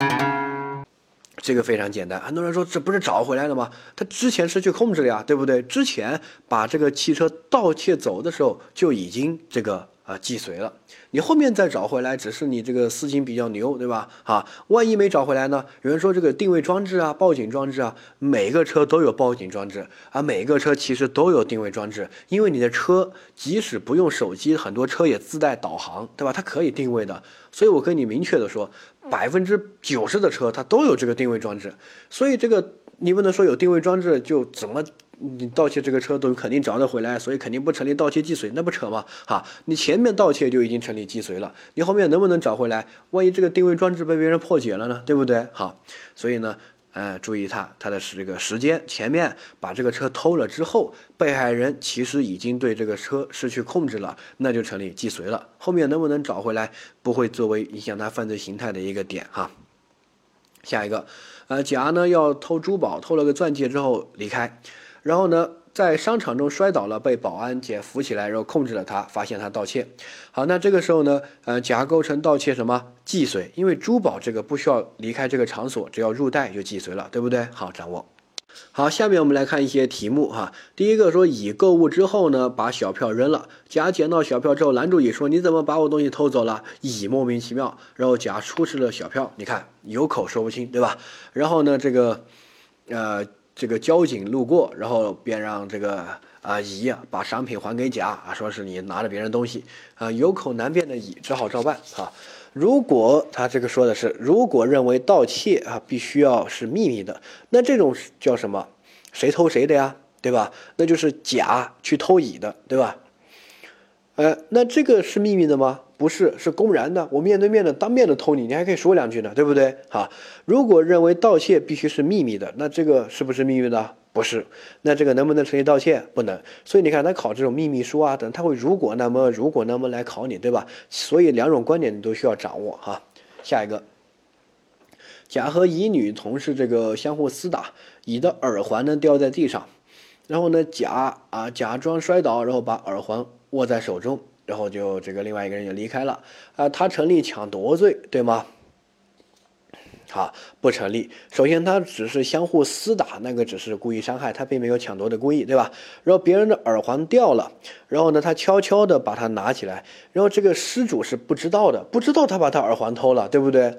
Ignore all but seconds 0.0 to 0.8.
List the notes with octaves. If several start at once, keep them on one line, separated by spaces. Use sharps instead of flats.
C#3
B2
C#3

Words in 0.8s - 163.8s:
这个非常简单，很多人说这不是找回来了吗？他之前失去控制了呀，对不对？之前把这个汽车盗窃走的时候就已经这个。啊，既遂了，你后面再找回来，只是你这个司机比较牛，对吧？啊，万一没找回来呢？有人说这个定位装置啊，报警装置啊，每个车都有报警装置啊，每个车其实都有定位装置，因为你的车即使不用手机，很多车也自带导航，对吧？它可以定位的，所以我跟你明确的说，百分之九十的车它都有这个定位装置，所以这个你不能说有定位装置就怎么。你盗窃这个车都肯定找得回来，所以肯定不成立盗窃既遂，那不扯吗？哈，你前面盗窃就已经成立既遂了，你后面能不能找回来？万一这个定位装置被别人破解了呢？对不对？好，所以呢，呃，注意它它的是这个时间，前面把这个车偷了之后，被害人其实已经对这个车失去控制了，那就成立既遂了。后面能不能找回来，不会作为影响他犯罪形态的一个点哈。下一个，呃，甲呢要偷珠宝，偷了个钻戒之后离开，然后呢在商场中摔倒了，被保安姐扶起来，然后控制了他，发现他盗窃。好，那这个时候呢，呃，甲构成盗窃什么既遂？因为珠宝这个不需要离开这个场所，只要入袋就既遂了，对不对？好，掌握。好，下面我们来看一些题目哈。第一个说乙购物之后呢，把小票扔了。甲捡到小票之后拦住乙说：“你怎么把我东西偷走了？”乙莫名其妙，然后甲出示了小票。你看有口说不清，对吧？然后呢，这个呃这个交警路过，然后便让这个啊乙啊把商品还给甲啊，说是你拿着别人东西啊，有口难辩的乙只好照办啊。如果他这个说的是，如果认为盗窃啊必须要是秘密的，那这种叫什么？谁偷谁的呀？对吧？那就是甲去偷乙的，对吧？呃，那这个是秘密的吗？不是，是公然的。我面对面的、当面的偷你，你还可以说两句呢，对不对？哈，如果认为盗窃必须是秘密的，那这个是不是秘密呢？不是。那这个能不能成立盗窃？不能。所以你看，他考这种秘密书啊等，他会如果那么如果那么来考你，对吧？所以两种观点你都需要掌握哈。下一个，甲和乙女同事这个相互厮打，乙的耳环呢掉在地上，然后呢假啊假装摔倒，然后把耳环握在手中，然后就这个另外一个人就离开了啊，他成立抢夺罪，对吗？好，不成立。首先，他只是相互厮打，那个只是故意伤害，他并没有抢夺的故意，对吧？然后别人的耳环掉了，然后呢，他悄悄的把它拿起来，然后这个失主是不知道的，不知道他把他耳环偷了，对不对？